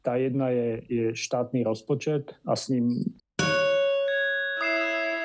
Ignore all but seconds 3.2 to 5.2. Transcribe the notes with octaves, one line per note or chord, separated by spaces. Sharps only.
C#5 F#6
G#6
E4 D#6 C7 E7